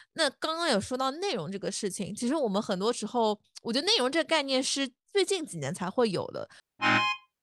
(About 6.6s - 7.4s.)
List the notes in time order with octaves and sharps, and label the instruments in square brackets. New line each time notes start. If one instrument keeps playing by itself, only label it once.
[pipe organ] A#2 G#3 C4 D#4 G#5 C6